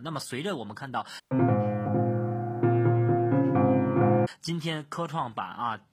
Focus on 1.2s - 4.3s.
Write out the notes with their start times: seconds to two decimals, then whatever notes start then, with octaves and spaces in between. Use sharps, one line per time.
1.31 C3
1.39 A#2
1.48 G#2
1.86 G#2
1.94 A#2
2.63 A#2
2.85 A#2
3.09 A#2
3.31 C#3 F3
3.48 C#3
3.55 G#2 C3
3.96 A#2
4.01 G#2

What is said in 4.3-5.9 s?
今天科创板啊。